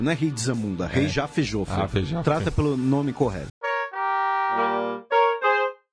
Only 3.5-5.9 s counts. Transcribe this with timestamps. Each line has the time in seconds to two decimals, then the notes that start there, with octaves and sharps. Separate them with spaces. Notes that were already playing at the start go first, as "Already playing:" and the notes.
3.62 A#4 C#5
3.93 G4 A#4
4.52 A#2 G3 A#3
5.11 A#4 C#5
5.42 G#4 C5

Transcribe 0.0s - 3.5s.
Não é rei de Zamunda, rei é. Jafejofer. Ah, Trata pelo nome correto.